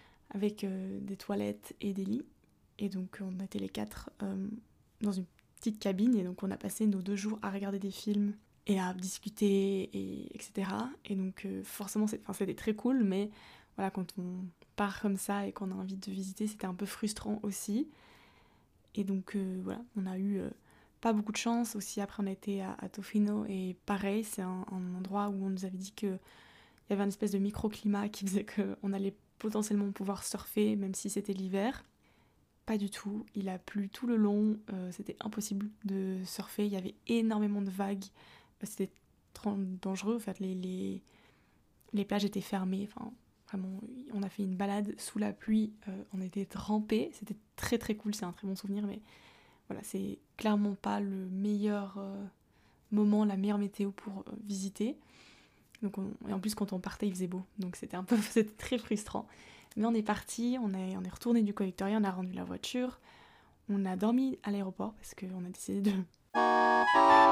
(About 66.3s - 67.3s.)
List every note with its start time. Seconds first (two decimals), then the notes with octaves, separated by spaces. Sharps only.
66.35 A#3 D#4 F#4 G#5
66.87 B5
66.94 C#4 E4 G4 A#5
67.09 A5